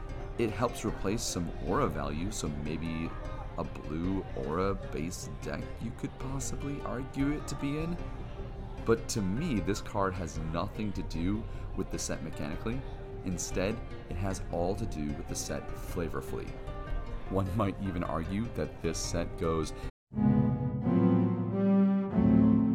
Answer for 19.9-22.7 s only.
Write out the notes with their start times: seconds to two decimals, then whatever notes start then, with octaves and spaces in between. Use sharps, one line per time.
20.13 F1 A#1 A#2 C#3 G#3 B3
20.84 A2 F3 F#3 B3 C4
21.48 G3
22.13 A1 D2 F3 F#3 A3 C4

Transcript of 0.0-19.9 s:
It helps replace some aura value, so maybe a blue aura based deck you could possibly argue it to be in. But to me, this card has nothing to do with the set mechanically. Instead, it has all to do with the set flavorfully. One might even argue that this set goes